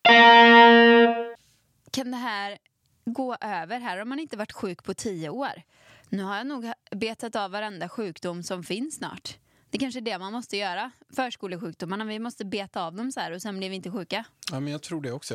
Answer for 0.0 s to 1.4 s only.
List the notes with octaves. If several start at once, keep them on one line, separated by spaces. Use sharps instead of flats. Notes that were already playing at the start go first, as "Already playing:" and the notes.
A#4 F5